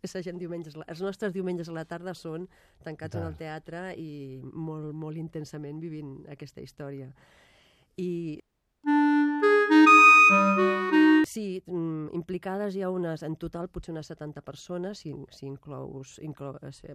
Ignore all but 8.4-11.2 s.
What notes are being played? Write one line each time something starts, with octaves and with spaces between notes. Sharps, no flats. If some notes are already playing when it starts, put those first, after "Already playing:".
D4
G#4
D#4
D#6
G3
F#4
D#4